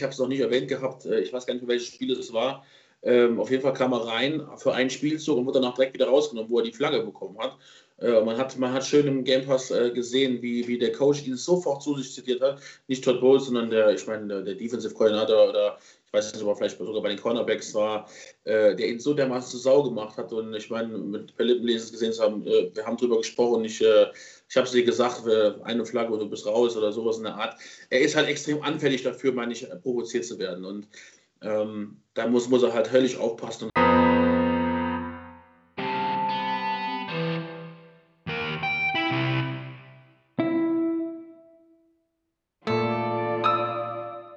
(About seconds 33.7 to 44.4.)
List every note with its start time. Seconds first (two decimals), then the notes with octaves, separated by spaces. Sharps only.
33.76 F2 B3 C5 A#5 D#6 B6
35.78 D#2 C#3 G3 C4 G4 A5
36.29 B3
37.08 E3 F3 G3
38.27 D#2 A#4
38.63 G5
38.95 E4
39.11 C3 E4
40.40 E4
42.67 A#2 A3 F4 A4 D5
43.44 D#6 E6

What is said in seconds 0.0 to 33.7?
habe es noch nicht erwähnt gehabt, äh, ich weiß gar nicht, welches Spiel es war. Ähm, auf jeden Fall kam er rein für einen Spielzug und wurde danach direkt wieder rausgenommen, wo er die Flagge bekommen hat. Äh, man, hat man hat schön im Game Pass äh, gesehen, wie, wie der Coach ihn sofort zu sich zitiert hat. Nicht Todd Bowles, sondern der, ich meine, der, der Defensive Coordinator oder ich weiß nicht, ob er vielleicht sogar bei den Cornerbacks war, äh, der ihn so dermaßen zu Sau gemacht hat. Und ich meine, mit per Lippenlesen gesehen zu haben, äh, wir haben drüber gesprochen, ich, äh, ich habe es dir gesagt, eine Flagge und du bist raus oder sowas in der Art. Er ist halt extrem anfällig dafür, meine ich, provoziert zu werden. Und ähm, da muss, muss er halt höllisch aufpassen